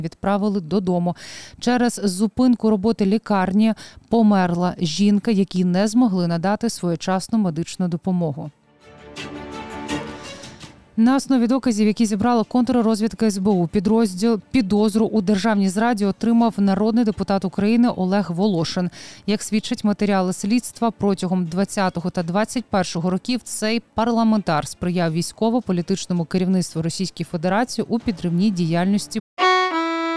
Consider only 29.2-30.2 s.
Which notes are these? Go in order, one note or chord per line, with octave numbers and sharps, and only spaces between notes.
F#4
E4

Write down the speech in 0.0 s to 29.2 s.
відправили додому. Через зупинку роботи лікарні померла жінка, якій не змогли надати своєчасну медичну допомогу. На основі доказів, які зібрала контррозвідка СБУ, підрозділ підозру у державній зраді отримав народний депутат України Олег Волошин. Як свідчать матеріали слідства, протягом 20 та 21 років цей парламентар сприяв військово-політичному керівництву Російської Федерації у підривній діяльності